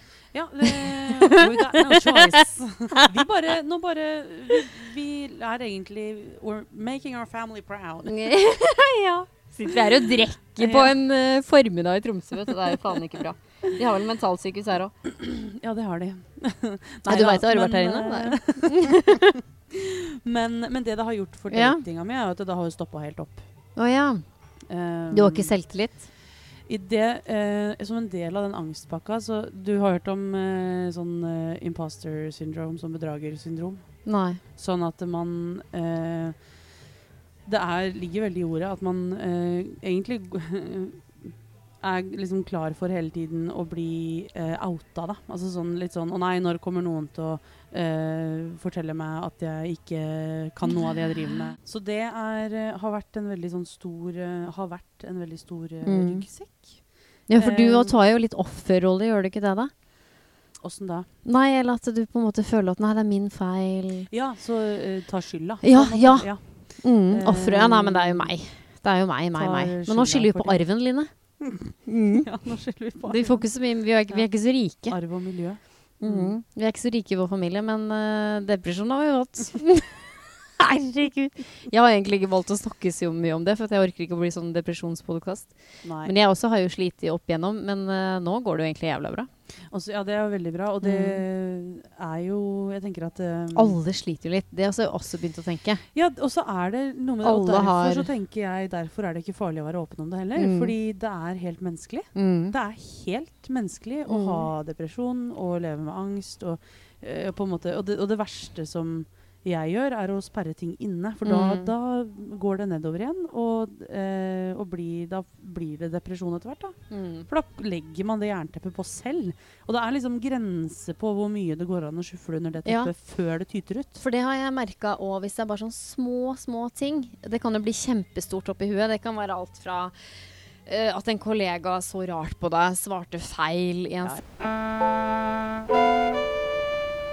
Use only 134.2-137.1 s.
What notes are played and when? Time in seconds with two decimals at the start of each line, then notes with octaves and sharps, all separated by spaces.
134.40 A3
134.81 C5 A5
135.69 B3 A4 C5 F5 B5
136.15 D5